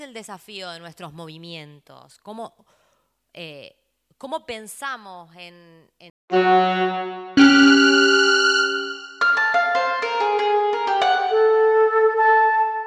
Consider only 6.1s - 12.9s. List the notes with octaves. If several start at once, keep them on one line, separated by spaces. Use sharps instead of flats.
F#3 F#4
C#4 G4 F6 F#6
F6
A5
F5
C5
A#4
G#4
G#4
A#4
G4
F#5
A4
A5